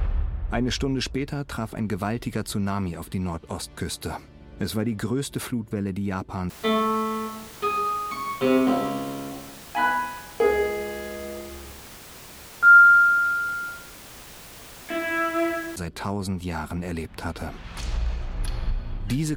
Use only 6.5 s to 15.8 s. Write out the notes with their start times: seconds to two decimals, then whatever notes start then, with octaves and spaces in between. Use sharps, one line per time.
6.64 A3
7.62 G#4
8.11 C#6
8.41 C3
8.67 C#2
9.75 G#5 B5 F#6
10.40 C#2 G#4
12.63 F6
14.90 E4